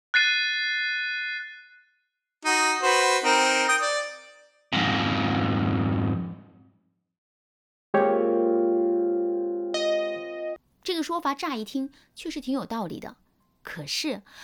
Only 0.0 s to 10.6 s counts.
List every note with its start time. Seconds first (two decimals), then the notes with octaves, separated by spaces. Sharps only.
0.14 F#6 A6 C7 D#7
2.45 D#4 F#4
2.82 F#4 B4 C5
3.24 C4 D#4 A#4
3.69 G5 D#6
3.81 D5
4.73 F2 G#2
7.94 A#2 G#3 C4 G4 C#5
9.74 D#5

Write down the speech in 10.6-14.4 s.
这个说法乍一听确实挺有道理的，可是